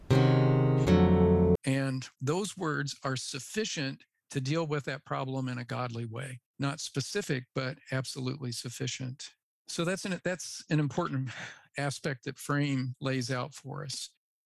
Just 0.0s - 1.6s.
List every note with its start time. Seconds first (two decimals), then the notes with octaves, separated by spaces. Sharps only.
0.11 C3 D#3 G#3 C#4 F#4
0.87 F2 D3 F#3 A3